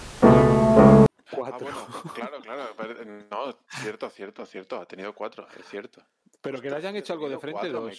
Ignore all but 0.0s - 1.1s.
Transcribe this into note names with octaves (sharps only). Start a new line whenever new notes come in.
C#2 B2 G#3 A3
C#2 C#3 G#3 C#4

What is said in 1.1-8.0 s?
Cuatro. bueno, claro, claro. pero, No, cierto, cierto, cierto. Ha tenido cuatro, es cierto. Pero que le hayan hecho algo de frente cuatro, me dos.